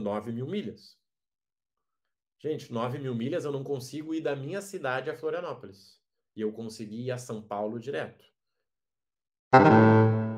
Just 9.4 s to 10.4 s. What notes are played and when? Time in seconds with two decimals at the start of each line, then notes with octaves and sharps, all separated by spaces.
9.53 C3
9.59 G2
9.64 D#3
9.70 A2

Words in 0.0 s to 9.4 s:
9 mil milhas. Gente, 9 mil milhas eu não consigo ir da minha cidade a Florianópolis. E eu consegui ir a São Paulo direto.